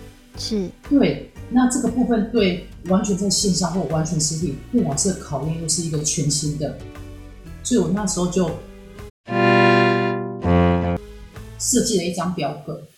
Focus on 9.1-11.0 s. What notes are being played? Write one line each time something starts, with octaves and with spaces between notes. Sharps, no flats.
B2 G3 F4
F2